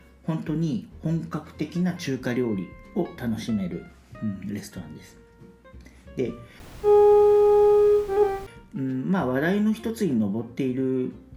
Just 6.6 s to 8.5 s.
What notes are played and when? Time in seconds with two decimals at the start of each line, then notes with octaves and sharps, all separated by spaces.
6.83 G#4
8.08 G4
8.17 G#4
8.23 G4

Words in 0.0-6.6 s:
本当に本格的な中華料理を楽しめる、うん、レストランです。で、